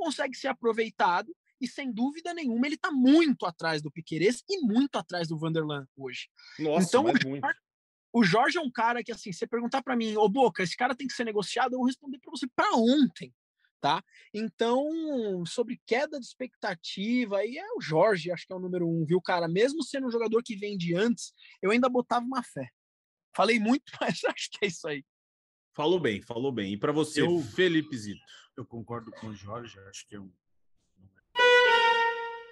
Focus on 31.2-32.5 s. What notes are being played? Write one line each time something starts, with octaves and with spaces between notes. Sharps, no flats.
B4
A#4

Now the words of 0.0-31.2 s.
consegue ser aproveitado e sem dúvida nenhuma ele está muito atrás do Piquerez e muito atrás do Vanderlan hoje. Nossa, então, o Jorge, o Jorge, é um cara que, assim, você perguntar para mim, ô Boca, esse cara tem que ser negociado, eu vou responder para você para ontem, tá? Então, sobre queda de expectativa, aí é o Jorge, acho que é o número um, viu, cara? Mesmo sendo um jogador que vem de antes, eu ainda botava uma fé. Falei muito, mas acho que é isso aí. Falou bem, falou bem. E para você, eu, Felipe Zito? Eu concordo com o Jorge, acho que é um